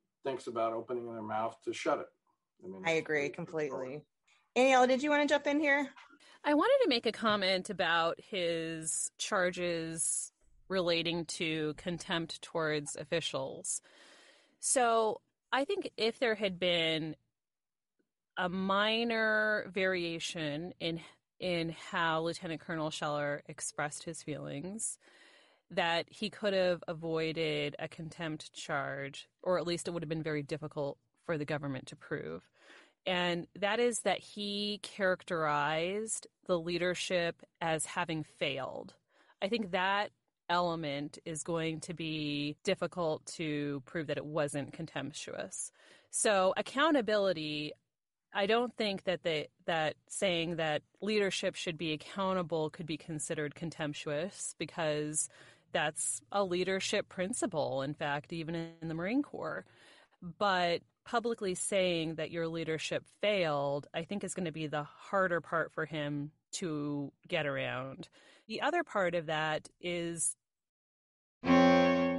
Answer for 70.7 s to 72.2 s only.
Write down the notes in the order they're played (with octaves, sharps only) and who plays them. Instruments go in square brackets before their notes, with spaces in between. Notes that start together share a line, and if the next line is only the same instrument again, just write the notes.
[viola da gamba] F2 C4 C#5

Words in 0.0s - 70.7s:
thinks about opening their mouth to shut it. I mean, I agree completely. Aniela, did you want to jump in here? I wanted to make a comment about his charges relating to contempt towards officials. So I think if there had been a minor variation in in how Lieutenant Colonel Scheller expressed his feelings, that he could have avoided a contempt charge, or at least it would have been very difficult for the government to prove and that is that he characterized the leadership as having failed. I think that element is going to be difficult to prove that it wasn't contemptuous. So accountability I don't think that they, that saying that leadership should be accountable could be considered contemptuous because that's a leadership principle in fact even in the Marine Corps. But publicly saying that your leadership failed, I think is going to be the harder part for him to get around. The other part of that is